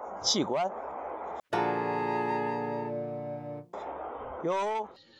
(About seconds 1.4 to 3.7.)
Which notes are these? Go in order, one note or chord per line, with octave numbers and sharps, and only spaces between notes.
A#2 D3 F3 A#3 F#4 G#4 A5 A#5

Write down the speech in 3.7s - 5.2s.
有